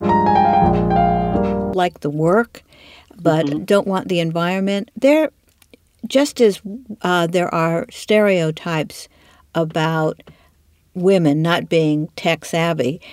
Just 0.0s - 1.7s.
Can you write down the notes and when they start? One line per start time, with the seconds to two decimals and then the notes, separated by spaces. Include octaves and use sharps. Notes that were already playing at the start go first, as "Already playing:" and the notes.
Already playing: G2 F3 G#3
0.09 A#5
0.26 G#5
0.35 G5
0.45 F5
0.53 G5
0.62 A#1 A#2 G#3
0.90 G5
0.96 F5
1.32 G2 G3 A#3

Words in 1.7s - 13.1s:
like the work but mm-hmm. don't want the environment. There, just as uh, there are stereotypes about women not being tech savvy,